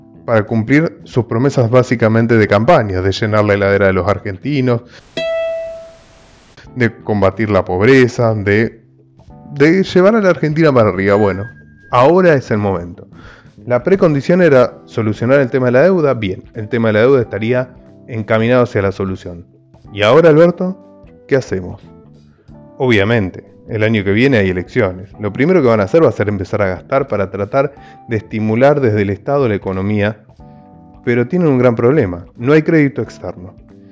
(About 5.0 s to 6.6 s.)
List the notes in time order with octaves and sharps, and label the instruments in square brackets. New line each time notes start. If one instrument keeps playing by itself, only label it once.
[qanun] E5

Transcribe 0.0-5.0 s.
para cumplir sus promesas básicamente de campaña, de llenar la heladera de los argentinos,